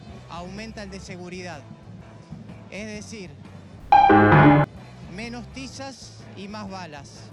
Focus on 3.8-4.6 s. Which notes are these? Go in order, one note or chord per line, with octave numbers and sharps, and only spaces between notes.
G5
G#2
D2
D3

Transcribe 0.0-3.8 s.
aumenta el de seguridad. Es decir,